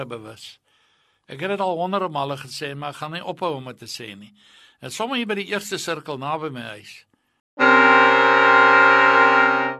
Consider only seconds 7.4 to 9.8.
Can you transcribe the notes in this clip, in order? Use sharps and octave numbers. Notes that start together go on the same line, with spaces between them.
C3 C4 C#4 A#4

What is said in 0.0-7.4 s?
bewus. Ek het dit al honderde male gesê, maar ek gaan nie ophou om dit te sê nie. En sommer hier by die eerste sirkel naby my huis,